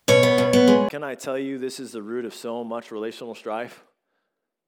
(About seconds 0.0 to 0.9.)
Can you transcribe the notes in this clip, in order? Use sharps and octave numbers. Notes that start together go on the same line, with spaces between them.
B2 C#5
B3
B2
B3
G#3